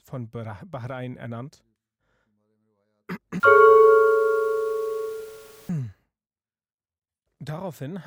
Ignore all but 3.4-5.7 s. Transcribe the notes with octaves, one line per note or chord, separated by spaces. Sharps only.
G#4 A4 C#5 C#6 F6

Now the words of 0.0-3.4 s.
von Bahrain ernannt.